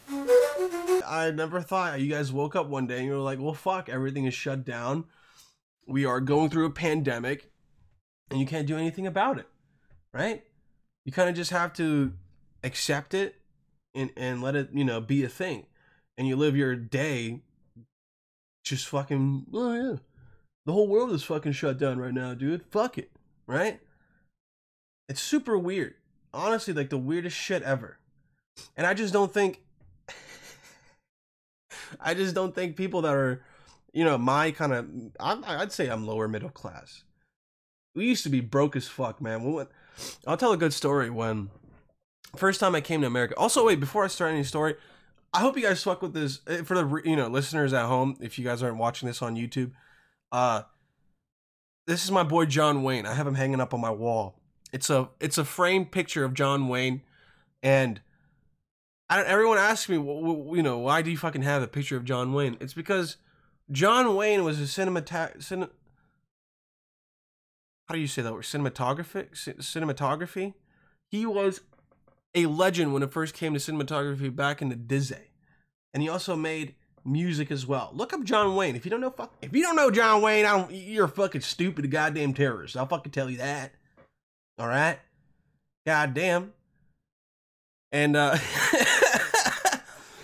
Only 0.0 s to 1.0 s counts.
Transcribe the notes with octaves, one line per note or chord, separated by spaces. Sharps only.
C#4
B4
D5
F#4
F4
F#4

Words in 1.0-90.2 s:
I never thought you guys woke up one day and you were like, well, fuck, everything is shut down. We are going through a pandemic, and you can't do anything about it, right? You kind of just have to accept it and and let it you know be a thing, and you live your day just fucking oh yeah the whole world is fucking shut down right now dude fuck it right it's super weird honestly like the weirdest shit ever and i just don't think i just don't think people that are you know my kind of i'd say i'm lower middle class we used to be broke as fuck man we went, i'll tell a good story when first time i came to america also wait before i start any story I hope you guys fuck with this eh, for the you know listeners at home. If you guys aren't watching this on YouTube, uh, this is my boy John Wayne. I have him hanging up on my wall. It's a it's a framed picture of John Wayne, and I, don't. everyone asks me, well, you know, why do you fucking have a picture of John Wayne? It's because John Wayne was a cinemata- cine- how do you say that word? Cinematography, C- cinematography. He was a legend when it first came to cinematography back in the Disney. And he also made music as well. Look up John Wayne. If you don't know fuck if you don't know John Wayne, I don't you're a fucking stupid goddamn terrorist. I'll fucking tell you that. Alright? Goddamn. And uh